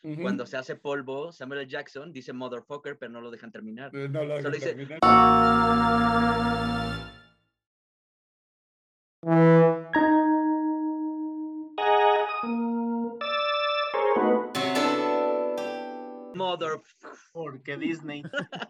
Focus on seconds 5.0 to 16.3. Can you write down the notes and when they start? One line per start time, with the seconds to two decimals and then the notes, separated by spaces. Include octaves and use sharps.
5.02 A1 A#3 F#4 E6 F6 A6
9.26 E3
9.93 D#4 A#5 G#6
11.78 G#4 D#5 F#5 G#5 A#5
12.29 D#6
12.43 A#3
13.21 D5 E6 A6
13.94 G#4 A#4 C5 C#5
14.16 A3 B3 D#4 F#4 B4
14.55 C3 F#3 F#4
14.75 B3 D4 E4 A4
15.57 G4